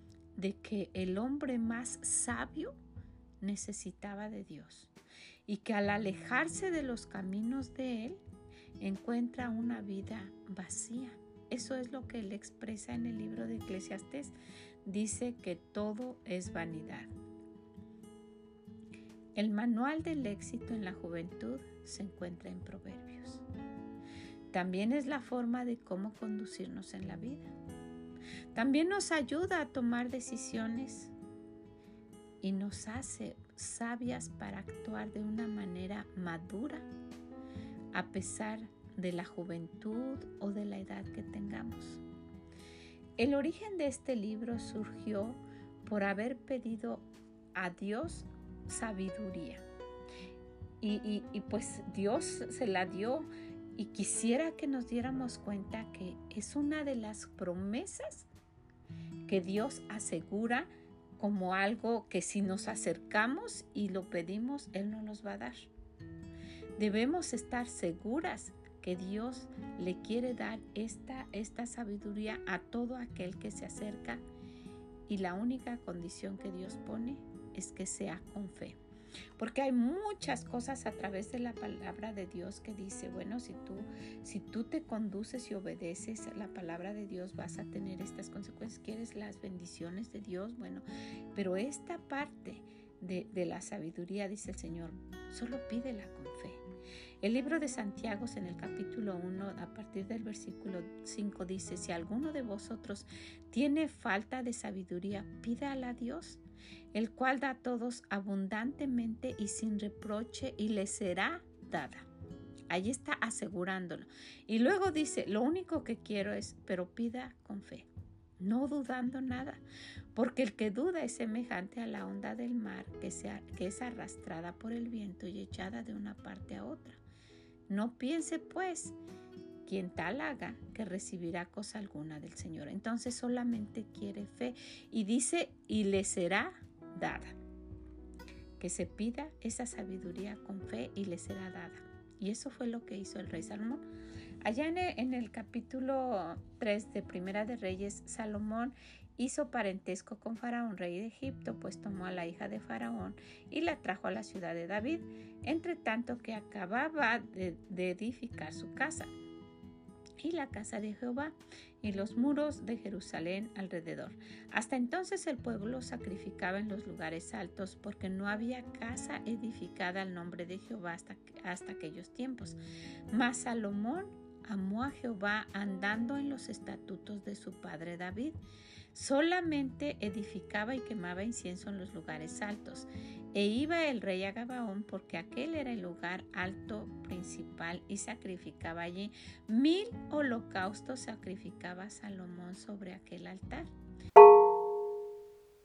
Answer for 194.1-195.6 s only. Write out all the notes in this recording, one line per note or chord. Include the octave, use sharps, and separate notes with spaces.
G#4 A#4 F5 A5 A#5 C#6